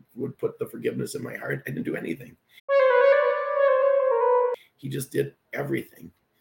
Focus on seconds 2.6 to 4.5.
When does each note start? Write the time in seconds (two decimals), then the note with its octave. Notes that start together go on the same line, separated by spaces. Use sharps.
2.68 C#5
2.80 C5
2.90 B4
3.01 C#5
3.12 D5
3.56 C#5
3.68 C5
3.82 C#5
4.00 C5
4.11 A#4
4.21 B4